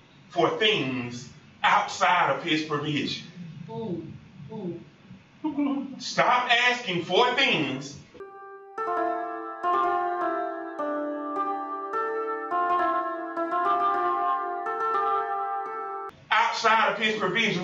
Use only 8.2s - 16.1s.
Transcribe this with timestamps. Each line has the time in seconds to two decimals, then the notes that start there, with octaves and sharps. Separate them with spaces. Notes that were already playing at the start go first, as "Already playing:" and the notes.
Already playing: G4
8.78 A4
8.87 F4
8.97 E4
9.63 F4
9.73 G4
9.83 F4
10.21 E4
10.79 D4
11.36 G4
11.93 A4
12.51 F4
12.70 F4
12.79 E4
13.37 E4
13.51 F4
13.65 G4
13.80 G4
13.94 F4
14.66 A4
14.80 A4
14.94 G4
15.66 A4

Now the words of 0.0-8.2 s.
for things outside of His provision. Stop asking for things